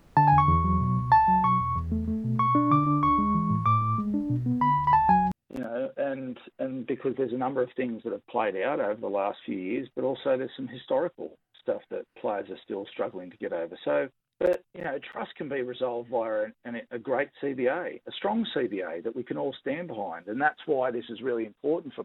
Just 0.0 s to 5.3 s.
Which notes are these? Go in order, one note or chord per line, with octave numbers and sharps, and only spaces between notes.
D3 A5
E2 G#5
C#6
E2
F#3
B2
C#2
C#2 A5
F#3
B2 C#6
E2
E2
A3
A3
B2
B2 C#6
D4
D3 D6
D4
D2 C#6
G#3
E3
A2
A2 D6
A3
G#3
D4
B2
B3
D3 B5
D2
B5
D2 A5
F#3 G#5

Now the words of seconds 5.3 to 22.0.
you know, and and because there's a number of things that have played out over the last few years, but also there's some historical stuff that players are still struggling to get over. So, but you know, trust can be resolved via an, a great CBA, a strong CBA that we can all stand behind, and that's why this is really important for